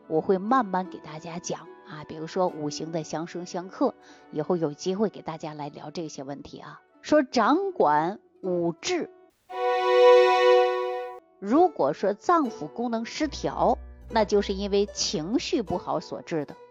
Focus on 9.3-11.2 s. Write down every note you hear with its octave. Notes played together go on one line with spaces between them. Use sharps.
F#4 B4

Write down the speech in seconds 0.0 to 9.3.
我会慢慢给大家讲啊，比如说五行的相生相克，以后有机会给大家来聊这些问题啊。说掌管五志，